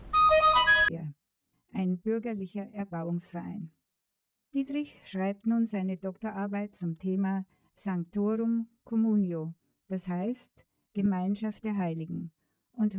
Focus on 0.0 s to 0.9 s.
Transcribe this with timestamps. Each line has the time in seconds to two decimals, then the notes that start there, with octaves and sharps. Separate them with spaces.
0.13 D#6
0.30 D#5
0.41 D#6
0.54 B5
0.66 G#6